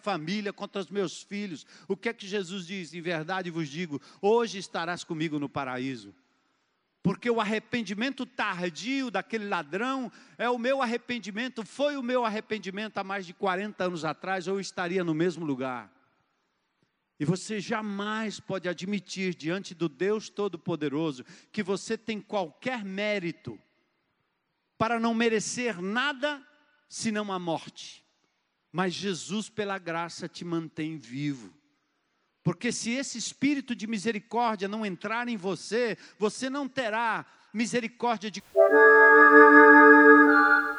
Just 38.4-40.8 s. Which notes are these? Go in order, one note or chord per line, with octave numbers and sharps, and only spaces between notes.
G4 D5 E5
D4 A4 D#6 G#6
G#5 D6 F6 F#6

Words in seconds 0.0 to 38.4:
família, contra os meus filhos. O que é que Jesus diz? Em verdade vos digo: hoje estarás comigo no paraíso. Porque o arrependimento tardio daquele ladrão é o meu arrependimento, foi o meu arrependimento há mais de 40 anos atrás, eu estaria no mesmo lugar. E você jamais pode admitir diante do Deus Todo-Poderoso que você tem qualquer mérito para não merecer nada senão a morte. Mas Jesus, pela graça, te mantém vivo. Porque se esse espírito de misericórdia não entrar em você, você não terá misericórdia de